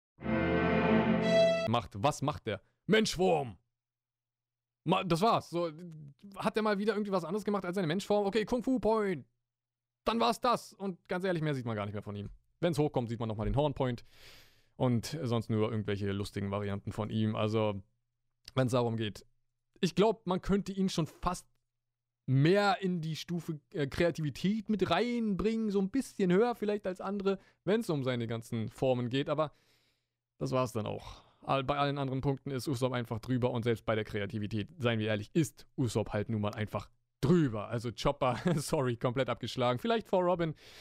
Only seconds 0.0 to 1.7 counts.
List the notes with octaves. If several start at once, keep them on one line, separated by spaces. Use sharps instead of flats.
E2 C3 F3 A3
E5